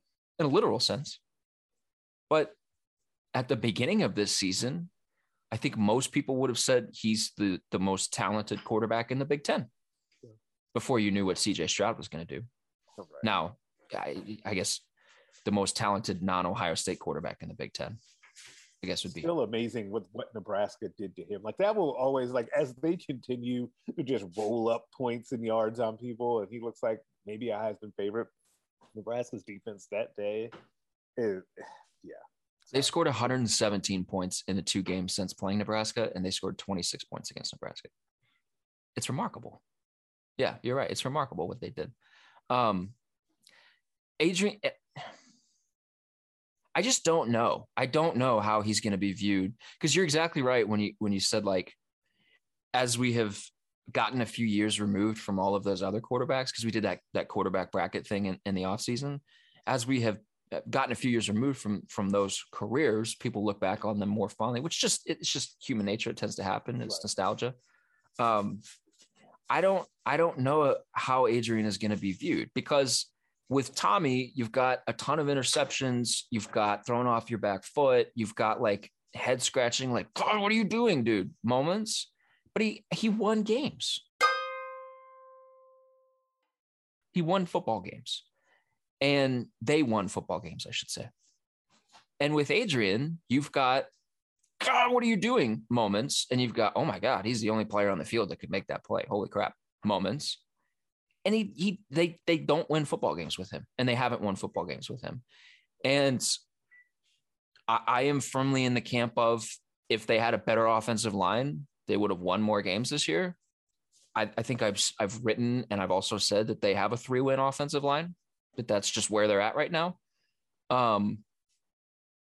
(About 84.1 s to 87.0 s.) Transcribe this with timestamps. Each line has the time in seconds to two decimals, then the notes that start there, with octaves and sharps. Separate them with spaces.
84.21 C5 D#6